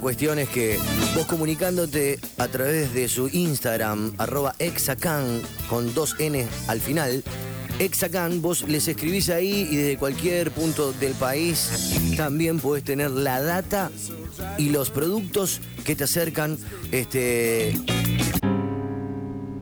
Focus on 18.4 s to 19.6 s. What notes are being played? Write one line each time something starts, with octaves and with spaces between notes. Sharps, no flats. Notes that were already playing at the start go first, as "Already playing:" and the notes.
G#2 C#3 G3 C4 C#4